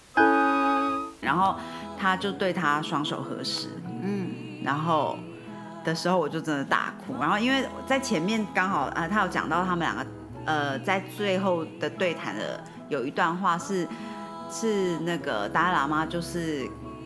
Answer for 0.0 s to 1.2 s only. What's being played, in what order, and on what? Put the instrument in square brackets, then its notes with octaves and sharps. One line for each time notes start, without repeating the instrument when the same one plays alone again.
[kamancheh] C#4 [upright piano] E4 A4 [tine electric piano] G#5 F#6 G6 [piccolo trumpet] D#6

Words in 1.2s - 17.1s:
然后他就对他双手合十，嗯，然后的时候我就真的大哭。然后因为在前面刚好啊，他有讲到他们两个呃在最后的对谈的有一段话是是那个达赖喇嘛就是